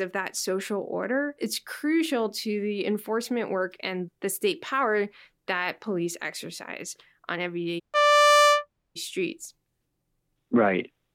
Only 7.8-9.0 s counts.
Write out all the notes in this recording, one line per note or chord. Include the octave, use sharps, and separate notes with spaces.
D5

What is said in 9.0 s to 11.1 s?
streets. Right.